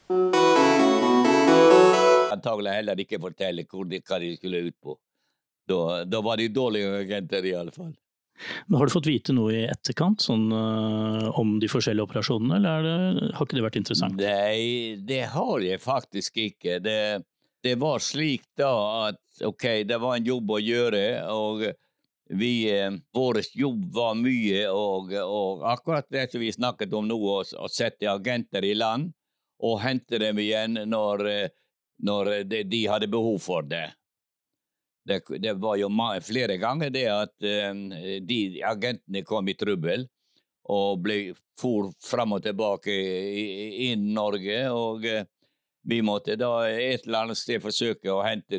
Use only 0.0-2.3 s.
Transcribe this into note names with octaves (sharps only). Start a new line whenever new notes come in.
F#3
E3 F#4 B4
C#3 E4 A4
A2 F#4
B2 F#4
C#3 E4 A4
E3 F#4 B4
F#3 A4 C#5
B4 E5